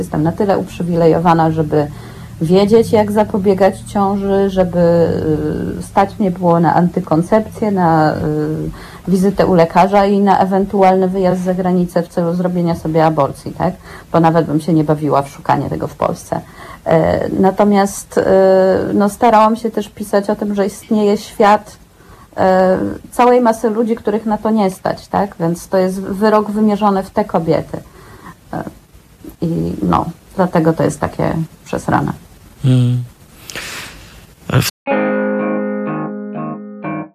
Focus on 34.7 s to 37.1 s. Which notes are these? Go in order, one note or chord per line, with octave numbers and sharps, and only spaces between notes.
C#4
D#2 D#3 G#3 C4
D#2 D#3
D#2 D#3
D#2 D#3
G2 D#3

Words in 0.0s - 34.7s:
jestem na tyle uprzywilejowana, żeby wiedzieć, jak zapobiegać ciąży, żeby y, stać mnie było na antykoncepcję, na y, wizytę u lekarza i na ewentualny wyjazd za granicę w celu zrobienia sobie aborcji, tak? Bo nawet bym się nie bawiła w szukanie tego w Polsce. E, natomiast y, no, starałam się też pisać o tym, że istnieje świat e, całej masy ludzi, których na to nie stać, tak? Więc to jest wyrok wymierzony w te kobiety. E, I no, dlatego to jest takie przesrane. Hmm. W